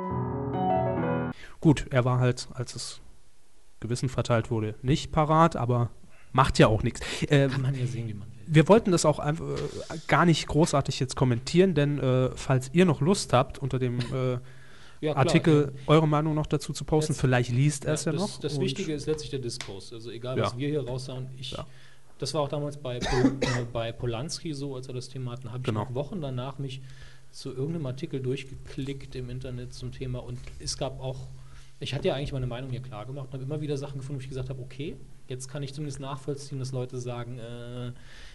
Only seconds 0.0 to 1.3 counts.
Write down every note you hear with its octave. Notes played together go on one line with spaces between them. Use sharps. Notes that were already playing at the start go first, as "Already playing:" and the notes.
Already playing: F#3 B5
E1
C#3
F#3 F#5
E1 E5
C#5
E2
B4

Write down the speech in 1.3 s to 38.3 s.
Gut, er war halt, als es Gewissen verteilt wurde, nicht parat, aber macht ja auch nichts. Äh, Kann man ja sehen, wie man will. wir wollten das auch einfach, äh, gar nicht großartig jetzt kommentieren, denn äh, falls ihr noch Lust habt, unter dem äh, Ja, Artikel eure Meinung noch dazu zu posten, Jetzt- vielleicht liest er Ja, es ja das, noch. das Wichtige ist letztlich der Diskurs. Also egal, Ja. was wir hier raushauen. Ich, Ja. Das war auch damals bei, Pol äh, bei Polanski so, als er das Thema hatten, habe ich Genau. noch Wochen danach mich zu irgendeinem Artikel durchgeklickt im Internet zum Thema und es gab auch, ich hatte ja eigentlich meine Meinung hier klar gemacht und habe immer wieder Sachen gefunden, wo ich gesagt habe, okay, jetzt kann ich zumindest nachvollziehen, dass Leute sagen, äh,